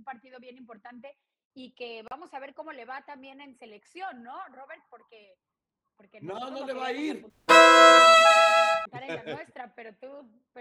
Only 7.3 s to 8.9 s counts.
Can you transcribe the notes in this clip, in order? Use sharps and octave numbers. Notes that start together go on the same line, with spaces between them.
E4 B4 C5 E5
G#5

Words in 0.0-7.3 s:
partido bien importante y que vamos a ver cómo le va también en selección, ¿no, Robert? Porque porque no, no le va a ir.